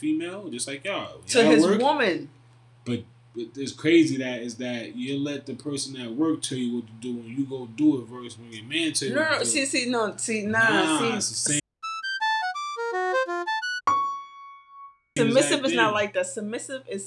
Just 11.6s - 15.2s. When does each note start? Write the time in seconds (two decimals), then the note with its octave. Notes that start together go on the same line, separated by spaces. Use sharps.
11.83 E6
12.03 G6
12.21 A5
12.42 F#5
12.55 D6
12.77 A#4
12.93 F#4
13.13 C5
13.27 F4
13.47 A5
13.62 F#6
13.87 C#6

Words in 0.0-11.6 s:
female, just like y'all, to his work, woman. But it's crazy that is that you let the person at work tell you what to do, and you go do it versus when your man tell you. No, what no, to do. see, see, no, see, nah, Nah, see,